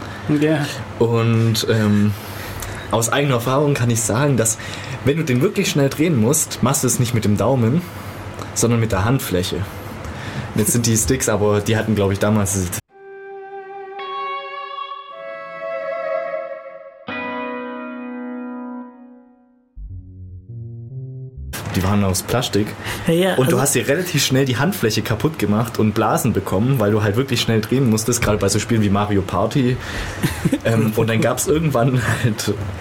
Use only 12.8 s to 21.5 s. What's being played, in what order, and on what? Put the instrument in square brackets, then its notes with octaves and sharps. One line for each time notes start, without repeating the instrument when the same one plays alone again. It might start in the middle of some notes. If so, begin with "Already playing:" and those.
[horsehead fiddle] G4
[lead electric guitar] C#5
[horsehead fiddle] C#5 E5
[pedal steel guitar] B3 C#4 D#4 B4
[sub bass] G1
F#2
A#2
C3
C#2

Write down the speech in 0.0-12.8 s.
Ja. Und ähm, aus eigener Erfahrung kann ich sagen, dass wenn du den wirklich schnell drehen musst, machst du es nicht mit dem Daumen, sondern mit der Handfläche. Jetzt sind die Sticks, aber die hatten, glaube ich, damals,